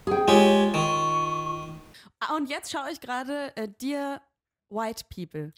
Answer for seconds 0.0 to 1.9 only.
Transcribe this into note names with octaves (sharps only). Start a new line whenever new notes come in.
G#4 G5
G#3 F4 G4 C#5
D#3 C#6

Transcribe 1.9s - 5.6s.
Ah, Und jetzt schaue ich gerade äh, Dear White People.